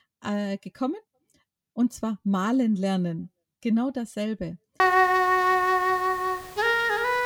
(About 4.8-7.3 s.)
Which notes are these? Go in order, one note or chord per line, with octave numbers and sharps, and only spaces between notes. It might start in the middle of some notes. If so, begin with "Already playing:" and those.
Already playing: F#4
G#4
A#4
G#4
A#4
B4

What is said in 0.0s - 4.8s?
äh, gekommen. Und zwar malen lernen. Genau dasselbe.